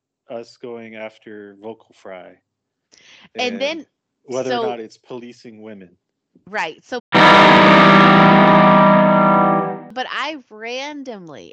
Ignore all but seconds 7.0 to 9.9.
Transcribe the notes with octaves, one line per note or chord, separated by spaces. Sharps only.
E3 G3 B3 D#4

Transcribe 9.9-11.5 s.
but I randomly,